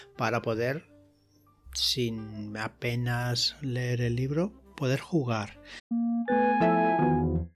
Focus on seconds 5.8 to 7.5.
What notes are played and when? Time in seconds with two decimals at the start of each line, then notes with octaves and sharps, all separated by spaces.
5.91 A#3
6.28 A3 B3 B4 G#5 A6
6.60 F3 E4 A4 E5
6.99 E2 D#3 F3 B3 F#4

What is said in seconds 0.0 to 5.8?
para poder, sin apenas leer el libro, poder jugar.